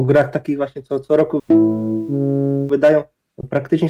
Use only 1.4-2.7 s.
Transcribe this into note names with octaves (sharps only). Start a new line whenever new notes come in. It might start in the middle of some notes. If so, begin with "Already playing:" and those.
A2 E4
C#3